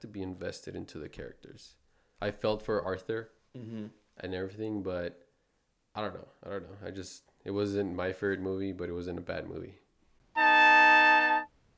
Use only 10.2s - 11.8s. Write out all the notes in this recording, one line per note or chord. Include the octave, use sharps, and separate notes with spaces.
B3 D#4 A5